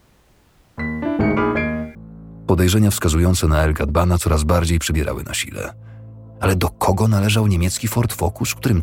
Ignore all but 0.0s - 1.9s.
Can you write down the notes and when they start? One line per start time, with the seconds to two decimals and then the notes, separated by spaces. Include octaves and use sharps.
0.78 D#2 B6
1.02 D4 E4
1.19 D1 G#1 G#3 D#4 E5 C#7
1.37 A#1 D#4 G#4 B5 D6 F6
1.55 D#2 D#5 G#6 C7 D7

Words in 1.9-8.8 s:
Podejrzenia wskazujące na El coraz bardziej przybierały na sile. Ale do kogo należał niemiecki Ford Focus, którym